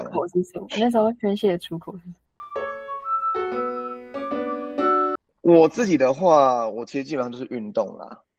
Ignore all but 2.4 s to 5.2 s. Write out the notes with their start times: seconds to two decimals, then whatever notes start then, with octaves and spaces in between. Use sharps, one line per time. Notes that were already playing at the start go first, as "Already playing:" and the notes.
Already playing: D6
2.56 A4 C#5
2.88 C#6
3.04 E6
3.20 E6
3.35 F#4 A4
3.52 B3
4.14 C#4 D6
4.31 B3 D4
4.78 D4 F#4 E6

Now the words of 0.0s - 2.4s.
出口是什么？那时候宣泄的出口是什么？